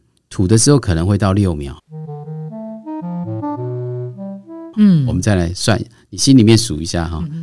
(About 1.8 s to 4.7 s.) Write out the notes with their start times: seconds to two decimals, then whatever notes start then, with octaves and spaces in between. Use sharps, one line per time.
1.90 D#3
2.06 D3
2.25 D#3
2.50 A3
2.85 D#4
3.02 F3
3.25 A2
3.42 D4
3.57 B2
4.14 G3
4.46 E4